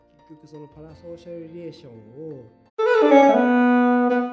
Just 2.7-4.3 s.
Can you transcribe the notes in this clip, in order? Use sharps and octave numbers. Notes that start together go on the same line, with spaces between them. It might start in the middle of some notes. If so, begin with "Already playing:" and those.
A4
B4
A4
D4
C#4
C#4
A3
B3
B3